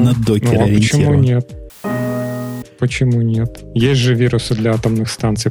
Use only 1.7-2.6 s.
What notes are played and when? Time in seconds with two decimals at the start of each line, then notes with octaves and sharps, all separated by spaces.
1.84 B2 G#3 D#5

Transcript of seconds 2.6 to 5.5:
Почему нет? Есть же вирусы для атомных станций.